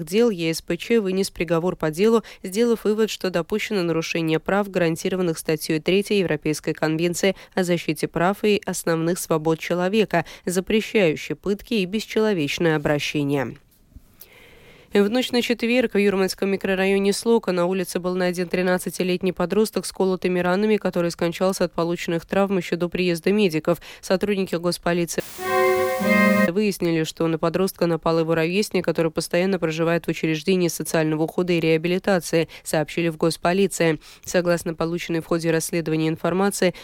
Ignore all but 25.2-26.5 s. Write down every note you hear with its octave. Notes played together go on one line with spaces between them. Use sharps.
F#4 C5
G3 A3 C5 D#5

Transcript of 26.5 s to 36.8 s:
выяснили, что на подростка напал его ровесник, который постоянно проживает в учреждении социального ухода и реабилитации, сообщили в госполиции. Согласно полученной в ходе расследования информации,